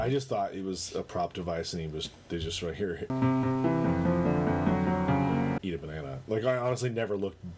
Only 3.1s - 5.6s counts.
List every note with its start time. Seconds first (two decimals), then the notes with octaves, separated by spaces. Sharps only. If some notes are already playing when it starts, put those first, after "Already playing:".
Already playing: C3
3.22 C3
3.43 C3
3.64 E3
3.84 F2
4.05 F3
4.25 D3
4.47 F2
4.66 F#3
4.87 F#3
5.08 C#3
5.29 A#3